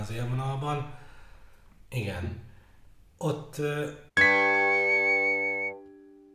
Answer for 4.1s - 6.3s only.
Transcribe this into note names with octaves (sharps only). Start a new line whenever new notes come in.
G2 G#6 B6 C#7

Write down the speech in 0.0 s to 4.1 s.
az élvonalban. Igen. Ott...